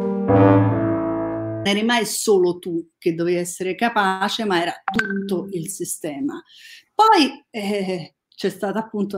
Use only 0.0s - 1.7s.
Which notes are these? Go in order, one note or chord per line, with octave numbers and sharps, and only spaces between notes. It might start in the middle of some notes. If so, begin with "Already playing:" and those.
Already playing: G3 A#3
A1 G2
A2